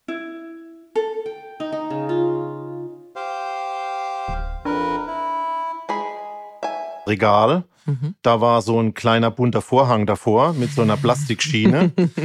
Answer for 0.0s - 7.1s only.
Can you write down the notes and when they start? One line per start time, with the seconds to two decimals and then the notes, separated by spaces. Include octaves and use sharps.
0.08 E4
0.95 A4
1.26 G5
1.60 D#4
1.72 D#4
1.90 C#3
2.09 F4
3.16 G4 C5 F5
4.28 D1
4.65 F2 D4 A#4 B4
5.07 E4
5.89 G#3 G#4 B5
6.63 E5 G#5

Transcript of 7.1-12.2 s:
Regal. Mhm. Da war so ein kleiner bunter Vorhang davor mit so einer Plastikschiene.